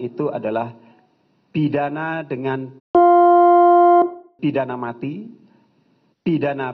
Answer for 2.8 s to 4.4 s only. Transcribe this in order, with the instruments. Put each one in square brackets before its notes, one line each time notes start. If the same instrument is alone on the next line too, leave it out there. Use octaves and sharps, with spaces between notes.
[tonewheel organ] F4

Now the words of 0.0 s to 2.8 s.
itu adalah pidana dengan